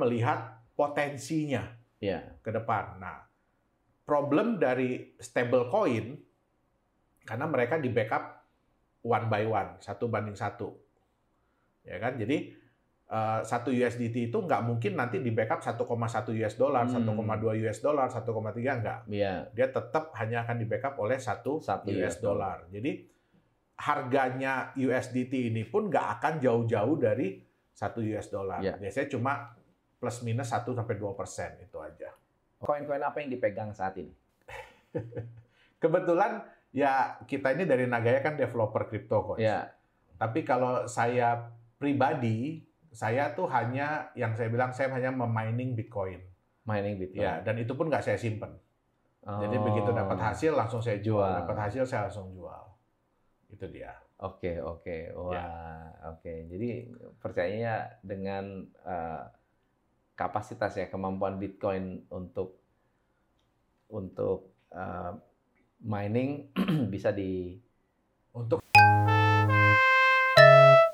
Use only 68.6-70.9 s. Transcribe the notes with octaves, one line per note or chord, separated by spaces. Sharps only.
G#2 G#5 G6
A4
C5
C#3 D#5 E5 A6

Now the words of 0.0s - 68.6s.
melihat potensinya ya, ke depan. Nah, problem dari stable coin karena mereka di backup one by one, satu banding satu, ya kan? Jadi eh, satu USDT itu nggak mungkin nanti di backup 1,1 US dollar, Hmm. 1,2 US dollar, 1,3 nggak. ya, Dia tetap hanya akan di backup oleh satu, US US dollar. Jadi harganya USDT ini pun nggak akan jauh-jauh dari satu US dollar. Ya. Biasanya cuma plus minus 1 sampai 2 persen itu aja. Koin-koin apa yang dipegang saat ini? Kebetulan ya kita ini dari Nagaya kan developer kripto coach. Ya, Tapi kalau saya pribadi, saya tuh hanya yang saya bilang saya hanya memining Bitcoin. mining Bitcoin. Ya, dan itu pun nggak saya simpen. Jadi Oh. begitu dapat hasil langsung saya jual, Jual. dapat hasil saya langsung jual. Itu dia. Oke, oke. Wah, Ya. oke. Jadi percayanya dengan eh, kapasitas ya kemampuan Bitcoin untuk untuk eh, mining bisa di Untuk